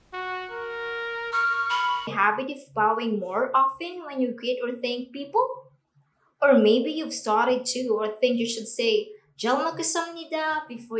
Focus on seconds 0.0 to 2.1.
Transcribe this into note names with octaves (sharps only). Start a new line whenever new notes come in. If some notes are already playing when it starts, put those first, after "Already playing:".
F#4
A#4
C#6 F6
B5